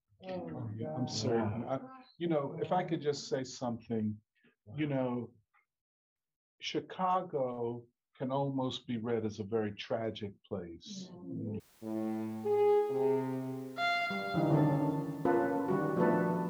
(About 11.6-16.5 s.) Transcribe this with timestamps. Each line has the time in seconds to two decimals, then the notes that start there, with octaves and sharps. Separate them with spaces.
11.83 A2
12.45 G#4
12.91 C3
13.78 F5
14.10 G3
14.34 D3 E3 G3 D#4
14.50 D3 D#3 C#4 A4
15.25 A#3 C#4 F4 A4 B4
15.68 D#3 G3 F#4
15.96 F3 A3 B3 D4 A4 B4